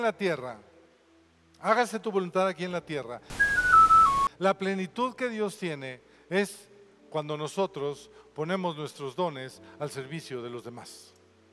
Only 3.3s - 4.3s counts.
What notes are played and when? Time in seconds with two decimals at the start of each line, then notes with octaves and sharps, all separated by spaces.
3.39 G#6
3.56 F#6
3.72 E6
3.89 E6
4.05 C#6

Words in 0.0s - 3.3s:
la tierra Hágase tu voluntad aquí en la tierra.